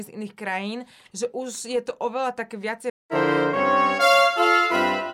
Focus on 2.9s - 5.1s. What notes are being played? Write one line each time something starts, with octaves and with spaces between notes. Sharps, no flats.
D3 F3 E4 A#4 C5
G2 C4 C#4 C#5
C#5 F5
F4 A4 F5
G2 C4 F4 B4 E5 B5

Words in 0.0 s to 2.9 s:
z iných krajín, že už je to oveľa také viacej